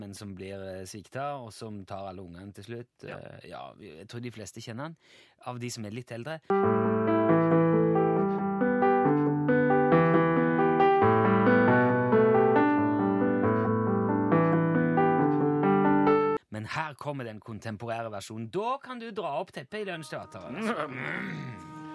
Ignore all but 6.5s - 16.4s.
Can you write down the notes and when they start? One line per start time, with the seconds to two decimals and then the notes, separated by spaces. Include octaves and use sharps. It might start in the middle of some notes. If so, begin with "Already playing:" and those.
Already playing: G3 G4
6.63 A2
6.85 A3
7.07 E4
7.29 E3
7.51 E3
7.73 A3
7.95 G4
8.16 G3
8.38 G3
8.61 B3
8.82 G4
9.05 D3
9.27 D3
9.48 B3
9.70 G4
9.92 E3
10.14 E3
10.36 B3
10.59 G4
10.80 G4
11.02 A2
11.25 G3
11.46 B3
11.68 B2
11.90 B2
12.12 A3
12.34 G4
12.56 D4
12.77 A2
12.99 G3
13.21 B3
13.43 A2
13.65 A2
13.87 G3
14.09 D4
14.32 E3
14.53 E3
14.75 B3
14.97 G4
15.19 D3
15.41 D3
15.63 G3
15.85 D4
16.07 A4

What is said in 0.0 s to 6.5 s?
men som blir eh, svikta, og som tar alle ungene til slutt. Eh, Ja. Jeg tror de fleste kjenner han, av de som er litt eldre.